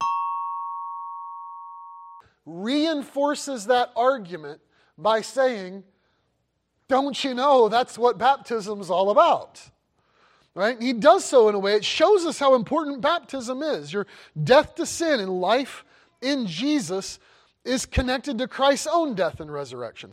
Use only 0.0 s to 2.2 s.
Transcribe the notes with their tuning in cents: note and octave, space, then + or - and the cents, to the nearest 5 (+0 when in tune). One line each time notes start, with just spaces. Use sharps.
A#5 +0 C#6 +0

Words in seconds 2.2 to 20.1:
reinforces that argument by saying, Don't you know that's what baptism is all about? Right? He does so in a way, it shows us how important baptism is. Your death to sin and life in Jesus is connected to Christ's own death and resurrection.